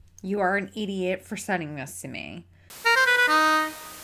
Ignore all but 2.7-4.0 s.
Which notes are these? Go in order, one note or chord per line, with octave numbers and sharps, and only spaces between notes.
A#4
C5
B4
B4
D#4